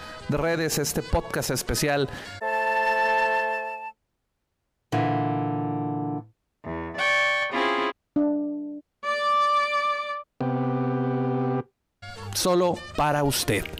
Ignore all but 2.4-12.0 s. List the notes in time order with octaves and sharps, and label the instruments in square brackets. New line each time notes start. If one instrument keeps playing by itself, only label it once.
[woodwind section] A3 C5 A5
[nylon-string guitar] A#2 D3 E3
[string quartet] E2
D5 G5 C#6
C4 C#4 E4 F4 G#4
[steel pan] D4
[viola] D5 D6
[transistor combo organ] C3 B3 G4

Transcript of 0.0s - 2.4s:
de redes, este podcast especial